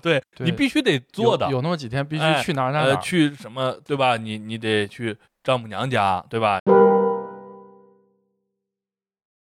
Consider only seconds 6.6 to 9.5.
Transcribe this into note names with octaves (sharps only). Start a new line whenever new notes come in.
G3 G4 A#4 B4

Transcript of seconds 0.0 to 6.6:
对对你必须得做的有，那么几天必须哎去哪儿哪。去什么对吧？你你得去丈母娘家，对吧？